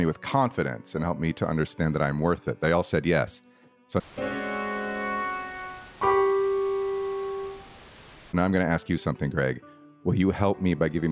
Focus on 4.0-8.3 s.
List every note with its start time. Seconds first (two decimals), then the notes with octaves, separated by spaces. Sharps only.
4.18 G#3 C4 C#4 F#4 C5 D5 C#6
6.01 G4 B5 C#6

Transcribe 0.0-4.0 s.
me with confidence and helped me to understand that I'm worth it. They all said yes. So